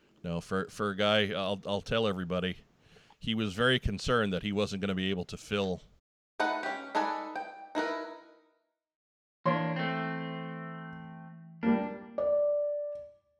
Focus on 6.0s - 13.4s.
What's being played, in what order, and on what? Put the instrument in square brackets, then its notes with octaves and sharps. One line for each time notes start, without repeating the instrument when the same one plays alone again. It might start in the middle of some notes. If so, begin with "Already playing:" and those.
[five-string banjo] A3 D#4 B4 F#5
C#4 G4
D#4 A4 B4 D5 G#5
G5
D#4 E4 A#4 B4
[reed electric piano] E3 [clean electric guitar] A#3 D4 [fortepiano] C#5 C6
[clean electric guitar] A3 C4
[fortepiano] G3 A#3 [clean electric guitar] D4
[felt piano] D5